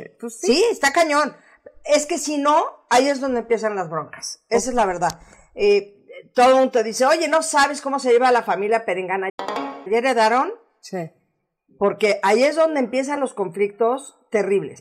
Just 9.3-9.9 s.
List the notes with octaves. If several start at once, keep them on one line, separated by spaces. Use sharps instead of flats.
G3
G#3
C#3 C#4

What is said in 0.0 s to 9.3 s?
Pues sí, está cañón. Es que si no, ahí es donde empiezan las broncas. Esa es la verdad. Eh, todo el mundo te dice, oye, no sabes cómo se lleva la familia Perengana.